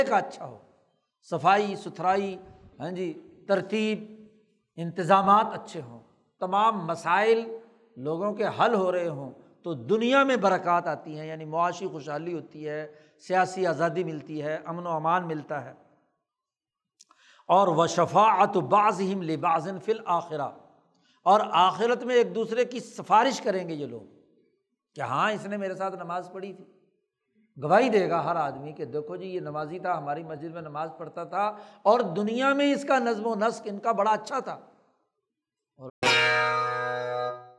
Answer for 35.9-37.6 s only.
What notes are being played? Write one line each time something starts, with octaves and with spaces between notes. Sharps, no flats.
B2 A#4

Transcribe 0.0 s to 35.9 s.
کا اچھا ہو، صفائی، ستھرائی ہاں جی ترتیب، انتظامات اچھے ہوں، تمام مسائل لوگوں کے حل ہو رہے ہوں، تو دنیا میں برکات آتی ہیں۔ یعنی معاشی خوشحالی ہوتی ہے، سیاسی آزادی ملتی ہے، امن و امان ملتا ہے۔ اور و شفاعت بعض ہم لباظن فل آخرہ اور آخرت میں ایک دوسرے کی سفارش کریں گے یہ لوگ کہ ہاں اس نے میرے ساتھ نماز پڑھی تھی۔ گواہی دے گا ہر آدمی کہ دیکھو جی یہ نمازی تھا، ہماری مسجد میں نماز پڑھتا تھا اور دنیا میں اس کا نظم و نسق ان کا بڑا اچھا تھا۔ اور